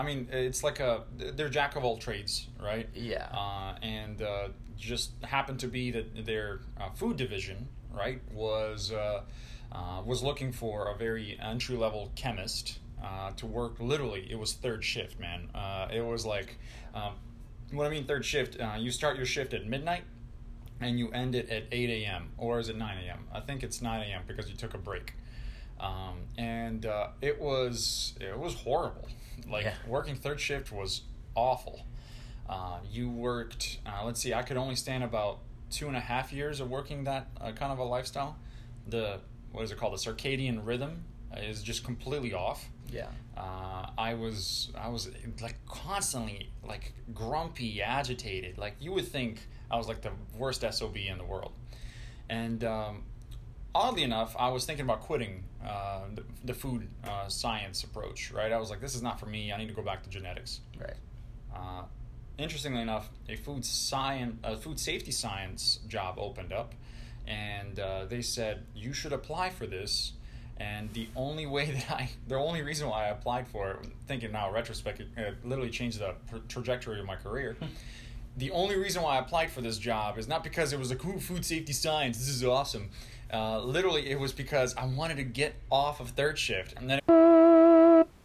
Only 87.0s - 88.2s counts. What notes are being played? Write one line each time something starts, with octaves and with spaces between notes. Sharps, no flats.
E4